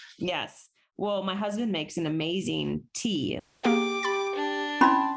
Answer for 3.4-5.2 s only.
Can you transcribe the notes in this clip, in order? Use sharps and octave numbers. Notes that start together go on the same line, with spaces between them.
A#3 G4 G#4 F#5 D6
G4 B5 A6
D4
C4 C#4 E4 A5 B5 C6 G#6